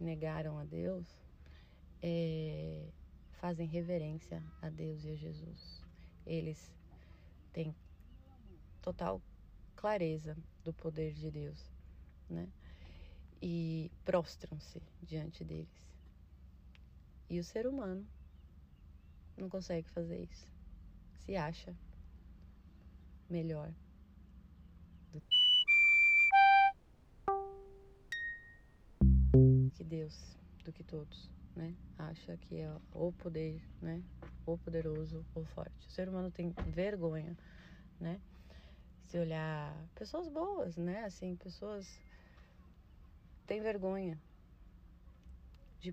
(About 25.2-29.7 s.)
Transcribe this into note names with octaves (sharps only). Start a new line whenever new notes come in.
F#7
D7
G5
G4
A#6
C2
C3